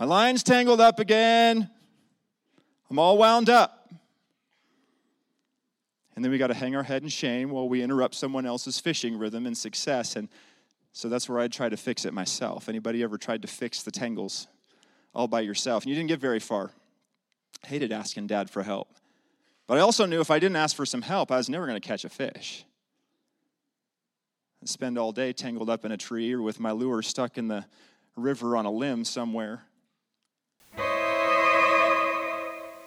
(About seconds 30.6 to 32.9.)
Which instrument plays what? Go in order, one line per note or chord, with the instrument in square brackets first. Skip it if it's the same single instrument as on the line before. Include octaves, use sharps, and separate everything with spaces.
[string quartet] E4 C5 C#5 D#5 E5 D#6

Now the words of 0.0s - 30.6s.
line's tangled up again. I'm all wound up. And then we got to hang our head in shame while we interrupt someone else's fishing rhythm and success. And so that's where I try to fix it myself. Anybody ever tried to fix the tangles all by yourself? And you didn't get very far. I hated asking dad for help. But I also knew if I didn't ask for some help, I was never going to catch a fish. I'd spend all day tangled up in a tree or with my lure stuck in the river on a limb somewhere.